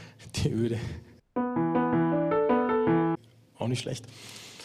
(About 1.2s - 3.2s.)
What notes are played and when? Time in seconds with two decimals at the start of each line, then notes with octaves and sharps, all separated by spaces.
1.36 B3
1.56 E3
1.75 B3
1.93 E3
2.12 D4
2.31 A4
2.49 B3
2.69 A4
2.87 E3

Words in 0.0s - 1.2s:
Die Öde,